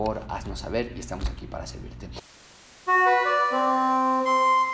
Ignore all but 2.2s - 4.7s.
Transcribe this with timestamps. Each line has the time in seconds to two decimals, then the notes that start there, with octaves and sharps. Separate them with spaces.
2.88 F#4
3.06 B4
3.25 D5
3.52 C4
4.25 C6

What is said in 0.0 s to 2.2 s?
favor haznos saber y estamos aquí para servirte.